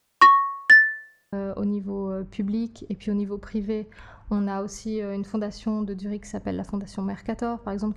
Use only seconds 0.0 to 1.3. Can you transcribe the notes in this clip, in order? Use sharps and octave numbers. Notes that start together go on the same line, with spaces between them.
C#6 A#6
A6